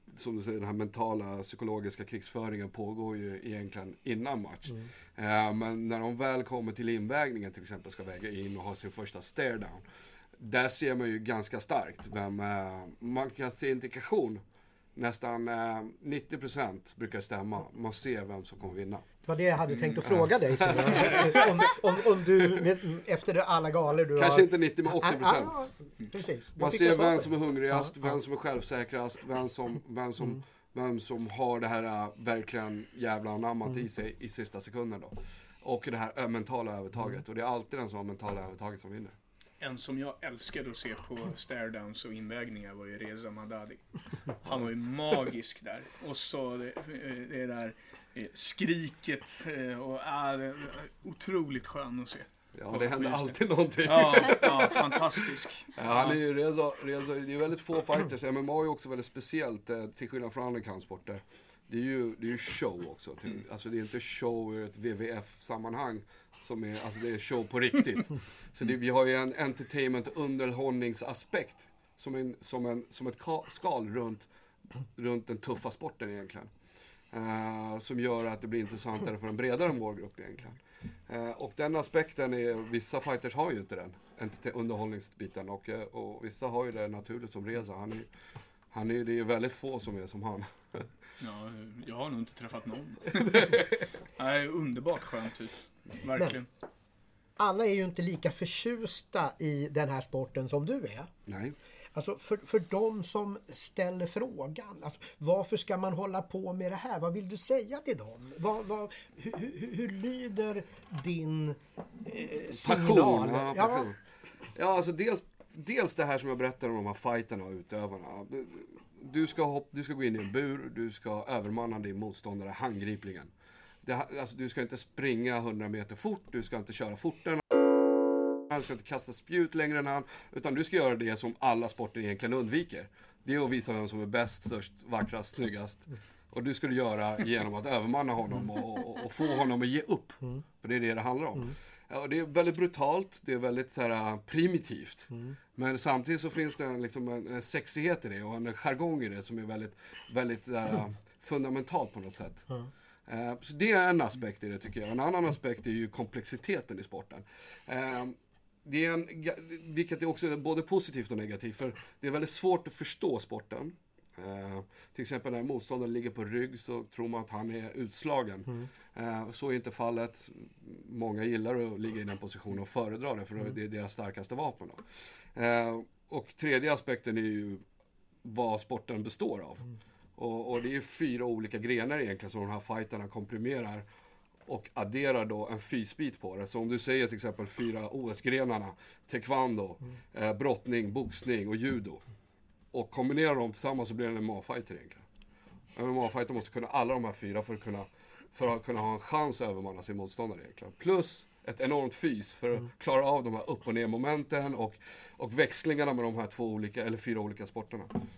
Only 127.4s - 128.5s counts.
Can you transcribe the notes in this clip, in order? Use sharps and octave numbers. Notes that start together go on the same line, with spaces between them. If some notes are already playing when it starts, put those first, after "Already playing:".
C#4 F4 A4 B4 C#5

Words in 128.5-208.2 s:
han, du ska inte kasta spjut längre än han. Utan du ska göra det som alla sporter egentligen undviker. Det är att visa vem som är bäst, störst, vackrast, snyggast. Och du ska du göra genom att övermanna honom och, och, och få honom att ge upp. För det är det det handlar om. Ja, och det är väldigt brutalt, det är väldigt så här, primitivt. Men samtidigt så finns det en, liksom, en, en sexighet i det och en jargong i det som är väldigt, väldigt så här, fundamentalt på något sätt. Eh, Så det är en aspekt i det tycker jag. En annan aspekt är ju komplexiteten i sporten. Eh, Det är en, vilket är också både positivt och negativt. För det är väldigt svårt att förstå sporten. Eh, till exempel när motståndaren ligger på rygg så tror man att han är utslagen. Eh, så är inte fallet. Många gillar att ligga i den positionen och föredrar det för det är deras starkaste vapen. Då. Eh, och tredje aspekten är ju vad sporten består av. Och, och det är fyra olika grenar egentligen som de här fighterna komprimerar och adderar då en fysbit på det. Så om du säger till exempel fyra OS-grenarna, taekwondo, eh, brottning, boxning och judo. Och kombinerar dem tillsammans så blir det en MMA-fighter egentligen. En MMA-fighter måste kunna alla de här fyra för att kunna, för att kunna ha en chans att övermanna sin motståndare egentligen. Plus ett enormt fys för att klara av de här upp och ner momenten och, och växlingarna med de här två olika, eller fyra olika sporterna.